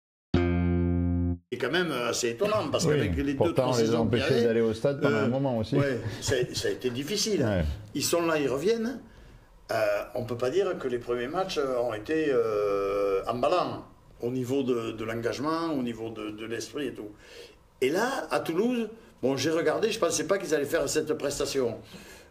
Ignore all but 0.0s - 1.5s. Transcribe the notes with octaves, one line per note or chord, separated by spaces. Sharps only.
F2 F3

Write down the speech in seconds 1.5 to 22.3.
est quand même assez étonnant, parce Oui, qu'avec les pourtant, 2-3 on les a empêchés d'aller au stade pendant euh, un moment aussi. Ouais, ça, ça a été difficile. Ouais. Ils sont là, ils reviennent. Euh, on ne peut pas dire que les premiers matchs euh, ont été euh, emballants au niveau de, de l'engagement, au niveau de, de l'esprit et tout. Et là, à Toulouse, bon, j'ai regardé, je ne pensais pas qu'ils allaient faire cette prestation.